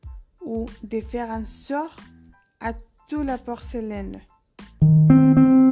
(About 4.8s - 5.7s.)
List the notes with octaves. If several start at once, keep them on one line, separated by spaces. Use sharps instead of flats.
D#3
C4
C4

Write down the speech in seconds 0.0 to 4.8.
ou de faire un sort à toute la porcelaine?